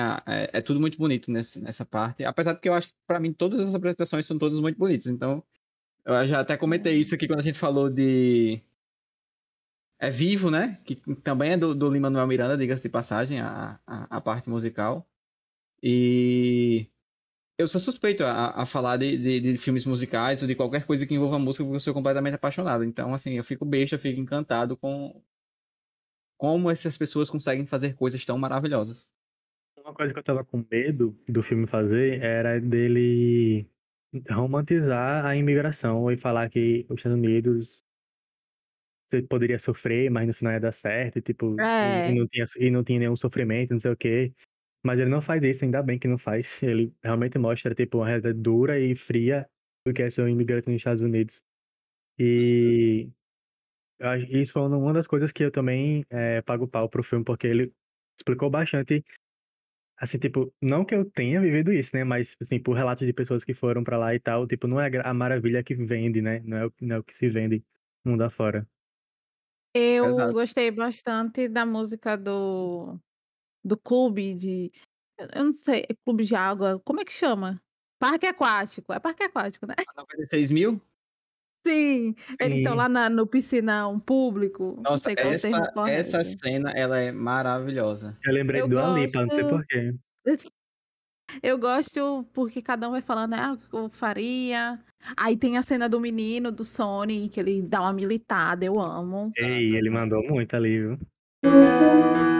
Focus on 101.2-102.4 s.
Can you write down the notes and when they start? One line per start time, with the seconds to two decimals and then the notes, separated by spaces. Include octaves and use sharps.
101.44 E3 C#4
101.62 B3
101.79 B3 D#4
101.98 E3
102.15 E3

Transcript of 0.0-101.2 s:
É, é tudo muito bonito nesse, nessa parte. Apesar de que eu acho que, para mim, todas as apresentações são todas muito bonitas. Então, eu já até comentei isso aqui quando a gente falou de. É Vivo, né? Que também é do, do Lima Manuel Miranda, diga-se de passagem, a, a, a, parte musical. E eu sou suspeito a, a falar de, de, de, filmes musicais ou de qualquer coisa que envolva música, porque eu sou completamente apaixonado. Então, assim, eu fico besta, eu fico encantado com como essas pessoas conseguem fazer coisas tão maravilhosas. Uma coisa que eu tava com medo do filme fazer era dele romantizar a imigração e falar que os Estados Unidos você poderia sofrer, mas no final ia dar certo, e, tipo, é. e, não tinha, e não tinha nenhum sofrimento, não sei o quê. Mas ele não faz isso, ainda bem que não faz. Ele realmente mostra, tipo, uma realidade dura e fria do que é ser um imigrante nos Estados Unidos. E isso foi uma das coisas que eu também é, pago pau pro filme, porque ele explicou bastante Assim, tipo, não que eu tenha vivido isso, né? Mas, assim, por relatos de pessoas que foram para lá e tal, tipo, não é a maravilha que vende, né? Não é o, não é o que se vende mundo afora. Eu Exato. gostei bastante da música do, do clube de. Eu não sei, é clube de água. Como é que chama? Parque aquático. É parque aquático, né? 96 mil? Sim, eles estão lá na, no piscinão público. Nossa, essa, essa cena ela é maravilhosa. Eu lembrei eu do gosto... Alipa, não sei porquê. Eu gosto porque cada um vai falando, ah, eu faria. Aí tem a cena do menino, do Sony, que ele dá uma militada, eu amo. Ei, ele mandou muito ali, viu?